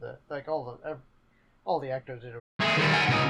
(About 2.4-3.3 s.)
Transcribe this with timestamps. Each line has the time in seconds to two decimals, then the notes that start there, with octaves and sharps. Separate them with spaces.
2.61 A3 G#4
2.77 D#3 G3
2.93 F#5 G#5
3.09 C#2 D#4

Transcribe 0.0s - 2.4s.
the like all the all the actors did a